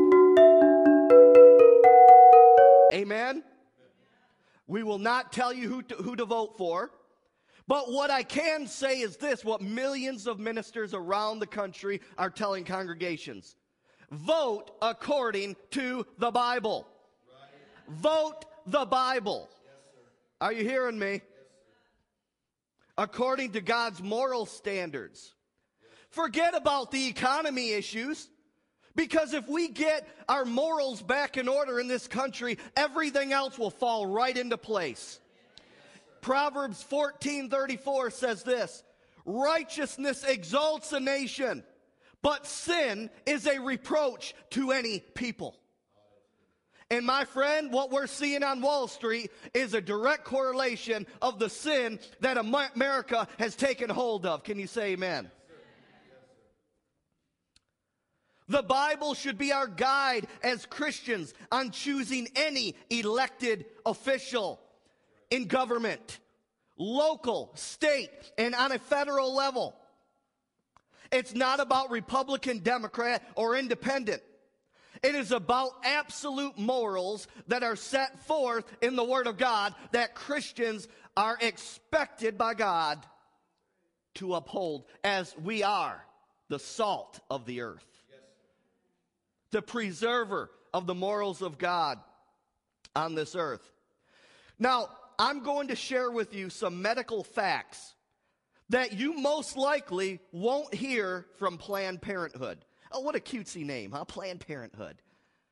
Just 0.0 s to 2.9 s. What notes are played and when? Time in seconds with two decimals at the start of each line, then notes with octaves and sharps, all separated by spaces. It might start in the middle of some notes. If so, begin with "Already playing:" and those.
Already playing: D4 F#4
0.12 F#4
0.37 E5
0.62 D4
0.86 D4
1.10 B4
1.35 B4
1.59 A#4
1.84 F#5
2.08 F#5
2.33 A#4
2.58 C#5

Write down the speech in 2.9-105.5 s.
Amen? We will not tell you who to, who to vote for. But what I can say is this what millions of ministers around the country are telling congregations vote according to the Bible. Right. Vote the Bible. Yes, are you hearing me? According to God's moral standards. Forget about the economy issues. Because if we get our morals back in order in this country, everything else will fall right into place. Proverbs 14:34 says this, righteousness exalts a nation, but sin is a reproach to any people. And my friend, what we're seeing on Wall Street is a direct correlation of the sin that America has taken hold of. Can you say amen? The Bible should be our guide as Christians on choosing any elected official in government, local, state, and on a federal level. It's not about Republican, Democrat, or independent. It is about absolute morals that are set forth in the Word of God that Christians are expected by God to uphold as we are the salt of the earth, the preserver of the morals of God on this earth. Now, I'm going to share with you some medical facts that you most likely won't hear from Planned Parenthood. Oh, what a cutesy name, huh? Planned Parenthood.